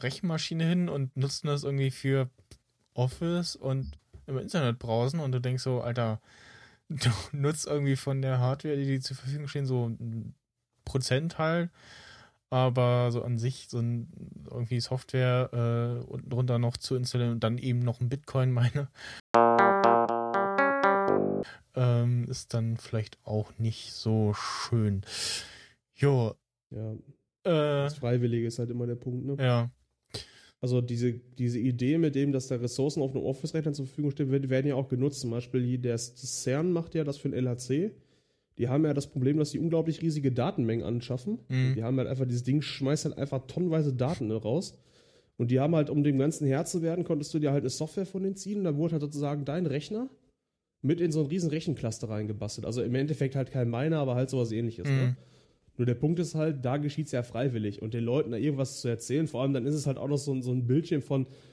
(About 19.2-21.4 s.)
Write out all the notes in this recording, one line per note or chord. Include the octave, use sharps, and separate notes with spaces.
A#2
G3
A#2
A#2
G3
C#4
G3
G1